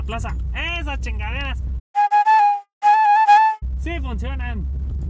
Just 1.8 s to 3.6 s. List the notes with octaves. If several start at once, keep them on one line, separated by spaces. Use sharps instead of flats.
G#5
G#5
A5
G#5
G#5
A5
G#5
A5
G#5
A5